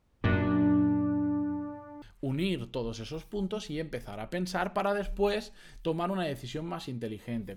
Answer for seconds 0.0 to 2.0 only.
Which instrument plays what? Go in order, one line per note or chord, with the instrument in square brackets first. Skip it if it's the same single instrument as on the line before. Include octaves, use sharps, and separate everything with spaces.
[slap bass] F#2 A#2 [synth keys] D4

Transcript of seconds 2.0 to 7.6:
unir todos esos puntos y empezar a pensar para después tomar una decisión más inteligente.